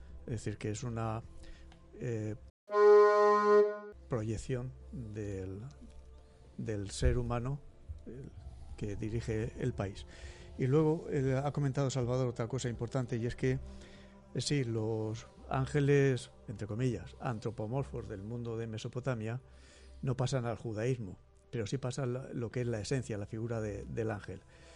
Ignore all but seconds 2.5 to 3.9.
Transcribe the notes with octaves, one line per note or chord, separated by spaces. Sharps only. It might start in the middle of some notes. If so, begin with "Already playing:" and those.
G#3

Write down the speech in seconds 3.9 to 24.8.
proyección del, del ser humano el que dirige el país. Y luego eh, ha comentado Salvador otra cosa importante y es que eh, sí, los ángeles, entre comillas, antropomorfos del mundo de Mesopotamia no pasan al judaísmo, pero sí pasan lo que es la esencia, la figura de- del ángel.